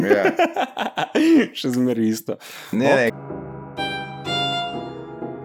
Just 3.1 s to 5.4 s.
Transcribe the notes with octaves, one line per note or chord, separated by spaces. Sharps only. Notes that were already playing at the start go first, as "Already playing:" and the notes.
Already playing: C#2 C#3 E3 G3
C#2 C#3 E3 G3
C#2 C#3 E3 G3 G5
C#2 C#3 E3 G3 F5
C3 E3 A#3 F4 G#4
C3 E3 A#3 F4 G#4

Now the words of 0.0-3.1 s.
Ja. Še zmeraj isto. Ne, okay.